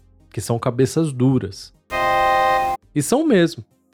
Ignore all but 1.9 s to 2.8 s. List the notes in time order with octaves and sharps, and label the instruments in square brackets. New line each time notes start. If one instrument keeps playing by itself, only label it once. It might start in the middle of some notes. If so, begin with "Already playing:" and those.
Already playing: [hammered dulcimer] C3 F3 C4 [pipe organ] C5 D#5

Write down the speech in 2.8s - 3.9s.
E são mesmo,